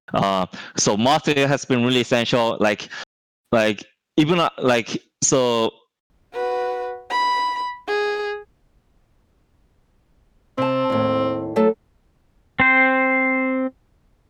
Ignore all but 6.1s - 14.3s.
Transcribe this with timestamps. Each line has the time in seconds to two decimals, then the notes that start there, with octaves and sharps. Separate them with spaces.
6.34 F#4 B4
7.10 B5
7.88 G#4
10.58 C3 C4 A5
10.90 D#2 A2
11.56 F#3 A3 A4
12.60 C4 C5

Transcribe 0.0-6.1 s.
Uh, so Moth has been really essential. Like, like even uh, like so.